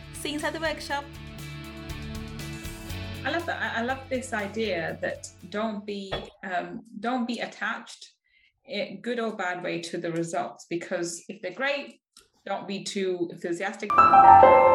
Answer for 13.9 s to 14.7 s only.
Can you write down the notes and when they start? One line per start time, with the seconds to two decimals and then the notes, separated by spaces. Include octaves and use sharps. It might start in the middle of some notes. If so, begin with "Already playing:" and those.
Already playing: D6
13.98 E6
14.13 G5
14.24 A#5
14.28 A5
14.43 C5